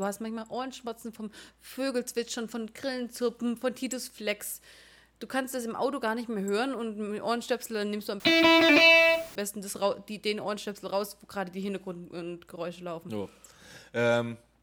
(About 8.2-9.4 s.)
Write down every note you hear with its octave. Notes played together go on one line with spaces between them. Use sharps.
E4
E4
E4
D4
E4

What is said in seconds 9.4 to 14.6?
besten das die, den Ohrenstöpsel raus, wo gerade die Hintergrundgeräusche laufen. So. Ähm,